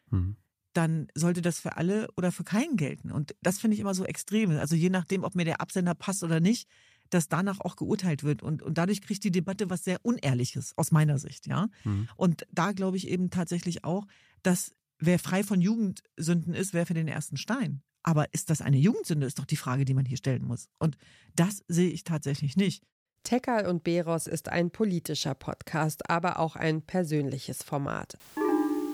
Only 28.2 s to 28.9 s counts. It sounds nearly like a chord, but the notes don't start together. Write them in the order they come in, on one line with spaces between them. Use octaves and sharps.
D#4 G#4 F4 D4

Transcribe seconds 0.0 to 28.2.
mhm dann sollte das für alle oder für keinen gelten. Und das finde ich immer so extrem. Also je nachdem, ob mir der Absender passt oder nicht, dass danach auch geurteilt wird. Und, und dadurch kriegt die Debatte was sehr Unehrliches aus meiner Sicht, ja. Mhm. Und da glaube ich eben tatsächlich auch, dass wer frei von Jugendsünden ist, werfe den ersten Stein. Aber ist das eine Jugendsünde, ist doch die Frage, die man hier stellen muss. Und das sehe ich tatsächlich nicht. Tekal und Beros ist ein politischer Podcast, aber auch ein persönliches Format.